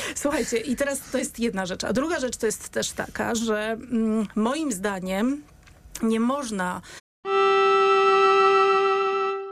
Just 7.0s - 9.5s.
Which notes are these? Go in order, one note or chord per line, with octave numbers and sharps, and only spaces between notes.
G4 E6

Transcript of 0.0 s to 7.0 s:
Słuchajcie, i teraz to jest jedna rzecz. A druga rzecz to jest też taka, że mm, moim zdaniem nie można